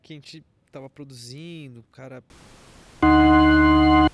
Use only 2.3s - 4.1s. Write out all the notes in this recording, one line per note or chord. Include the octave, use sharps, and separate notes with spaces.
D2 D#4 F#5 C6